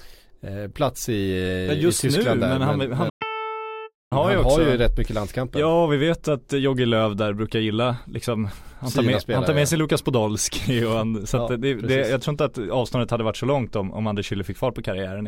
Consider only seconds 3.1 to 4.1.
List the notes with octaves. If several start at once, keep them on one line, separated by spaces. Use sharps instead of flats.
A4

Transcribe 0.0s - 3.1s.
plats i, eh, Ja, just i Tyskland nu, där. men han- han